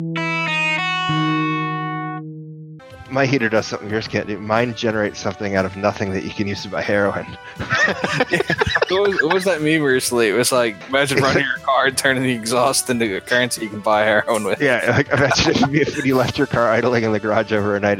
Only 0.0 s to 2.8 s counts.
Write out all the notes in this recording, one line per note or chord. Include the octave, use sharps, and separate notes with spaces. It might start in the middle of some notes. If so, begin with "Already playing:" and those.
Already playing: E3
E4
D#4
F#4
D#3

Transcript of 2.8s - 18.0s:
my heater does something yours can't do. Mine generates something out of nothing that you can use to buy heroin. What was, what was that meme recently? It was like, imagine running your car and turning the exhaust into a currency you can buy heroin with. Yeah, like imagine if you, if you left your car idling in the garage overnight,